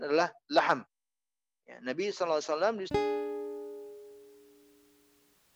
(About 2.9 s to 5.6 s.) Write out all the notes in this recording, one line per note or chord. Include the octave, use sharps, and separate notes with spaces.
D4 G#4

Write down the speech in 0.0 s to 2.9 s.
adalah laham. Ya, Nabi SAW